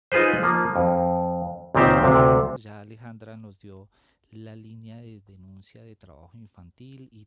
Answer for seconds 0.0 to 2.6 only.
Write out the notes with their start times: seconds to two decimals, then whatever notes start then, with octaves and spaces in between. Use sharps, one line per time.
0.12 D#4 F4 G#4 B4 C5
0.43 F3 A#3
0.76 F2
1.75 C#2 A#2 D#3 C4 G4 C5
2.03 D2 C3